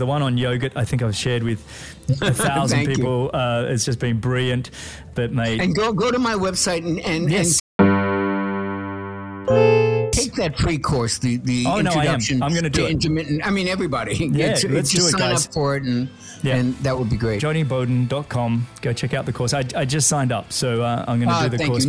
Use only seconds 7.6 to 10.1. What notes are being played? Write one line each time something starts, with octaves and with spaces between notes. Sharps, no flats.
G2
A#2 G#4 A4 C5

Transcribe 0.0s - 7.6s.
The one on yogurt, I think I've shared with a thousand people. Uh, it's just been brilliant. Mate, And go go to my website and, and, Yes.